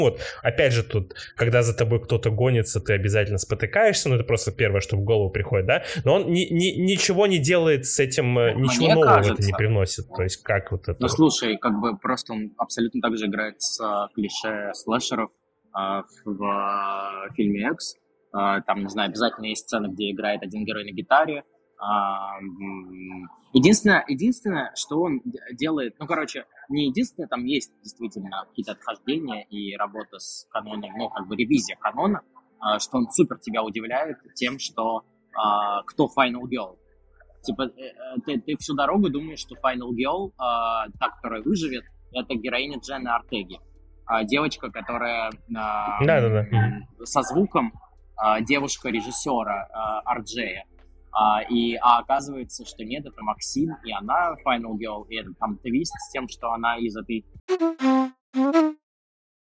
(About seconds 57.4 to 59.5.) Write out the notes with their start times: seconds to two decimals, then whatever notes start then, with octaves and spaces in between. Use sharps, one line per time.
57.49 F#4
57.60 E4
57.81 C4
58.35 C4
58.45 C#4
58.53 E4
58.60 D#4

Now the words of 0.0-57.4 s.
вот, опять же тут, когда за тобой кто-то гонится, ты обязательно спотыкаешься, ну это просто первое, что в голову приходит, да, но он ни, ни, ничего не делает с этим, э, ничего нового кажется, это не привносит, то есть как вот это... Ну слушай, как бы просто он абсолютно так же играет с а, клише слэшеров а, в а, фильме X, а, там, не знаю, обязательно есть сцена, где играет один герой на гитаре, а, единственное, единственное, что он делает, ну, короче, не единственное, там есть действительно какие-то отхождения и работа с каноном, ну, как бы ревизия канона, а, что он супер тебя удивляет тем, что а, кто Final Girl. Типа, э, э, ты, ты всю дорогу думаешь, что Final Girl, та, которая выживет, это героиня Дженны Артеги. Девочка, которая да, да, да. со звуком девушка режиссера Арджея. А, и, а оказывается, что нет, это Максим, и она Final Girl, и это там твист с тем, что она из этой,